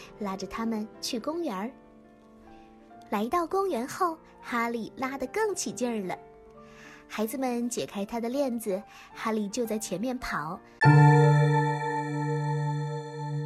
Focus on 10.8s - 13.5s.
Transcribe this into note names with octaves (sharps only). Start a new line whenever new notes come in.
D3 A#4 A5 A6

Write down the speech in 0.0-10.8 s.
拉着他们去公园儿。来到公园后，哈利拉得更起劲儿了。孩子们解开他的链子，哈利就在前面跑，